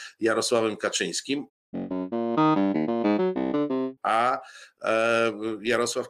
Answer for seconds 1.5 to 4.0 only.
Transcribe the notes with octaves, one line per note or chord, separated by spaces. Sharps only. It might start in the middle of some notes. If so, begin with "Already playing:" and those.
F#1
F#2
A#2
D#3
G2
D#2
A#2
G#2
F#3
C2
D3
C3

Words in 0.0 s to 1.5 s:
Jarosławem Kaczyńskim,